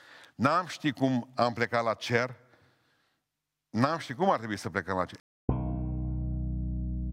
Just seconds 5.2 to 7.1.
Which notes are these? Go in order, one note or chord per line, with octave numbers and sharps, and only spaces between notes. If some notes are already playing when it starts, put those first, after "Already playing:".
B1 D#3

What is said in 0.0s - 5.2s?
N-am ști cum am plecat la cer, n-am ști cum ar trebui să plecăm la cer.